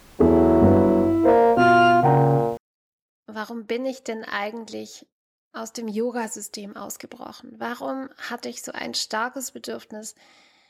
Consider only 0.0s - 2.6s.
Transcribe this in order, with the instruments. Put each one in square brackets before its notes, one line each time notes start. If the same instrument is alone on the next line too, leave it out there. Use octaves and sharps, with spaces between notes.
[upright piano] E2 G#4 A4 [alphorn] F#3 [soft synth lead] E4
[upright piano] G1 G2 B4
[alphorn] A#3 [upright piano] C5 D5
[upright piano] B2 [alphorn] F4 [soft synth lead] F6
[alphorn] A#2 [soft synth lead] C#3 [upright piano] F#5 G5 A#5